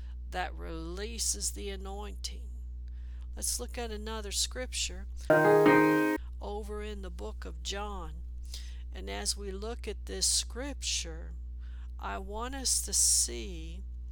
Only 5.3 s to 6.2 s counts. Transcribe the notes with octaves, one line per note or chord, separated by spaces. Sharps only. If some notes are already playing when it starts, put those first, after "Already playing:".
Already playing: D#3 D#4 F4
G#4
C4 D#4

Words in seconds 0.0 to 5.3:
that releases the anointing. Let's look at another scripture